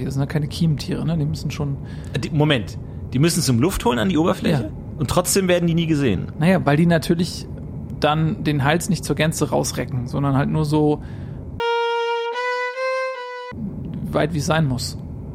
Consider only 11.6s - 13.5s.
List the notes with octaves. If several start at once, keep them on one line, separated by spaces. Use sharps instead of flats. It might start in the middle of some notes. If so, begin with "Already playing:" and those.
Already playing: A#4
B4
C5
B4